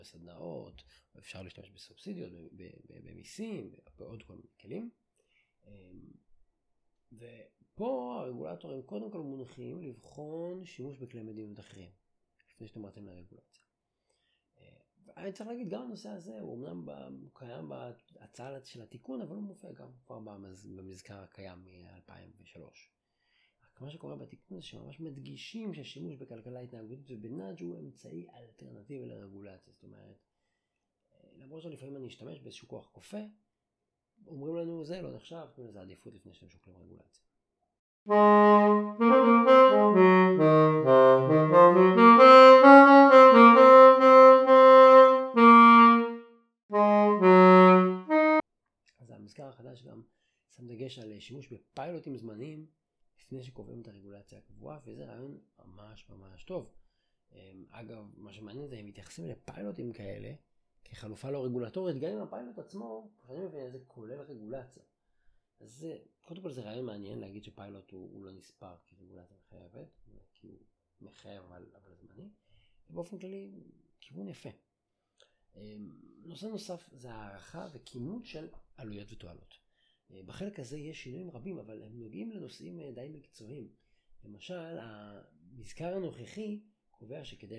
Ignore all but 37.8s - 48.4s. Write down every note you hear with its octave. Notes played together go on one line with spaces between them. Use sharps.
G#3
A#3
C4
A#3
C4
G#3
F#3
D#3
C3
D#3
F3
F#3
A#3
C4
C#4
C#4
C4
A#3
C4
C4
C4
A#3
G#3
F#3
D#4